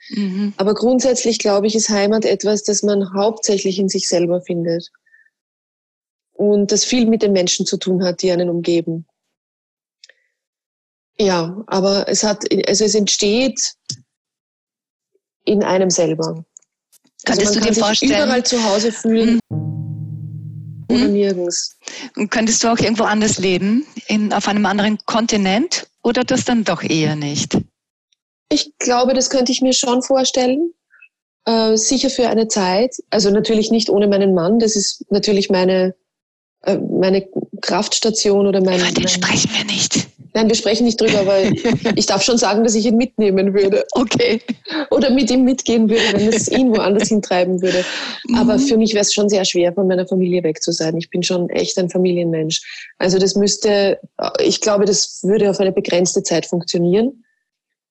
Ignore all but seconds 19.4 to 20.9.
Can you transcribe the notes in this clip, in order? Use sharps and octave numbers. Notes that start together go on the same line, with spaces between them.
A2 D3 D#3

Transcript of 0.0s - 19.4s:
Mhm. Aber grundsätzlich glaube ich, ist Heimat etwas, das man hauptsächlich in sich selber findet. Und das viel mit den Menschen zu tun hat, die einen umgeben. Ja, aber es hat, also es entsteht in einem selber. Könntest also man du kann dir vorstellen, überall zu Hause fühlen mhm.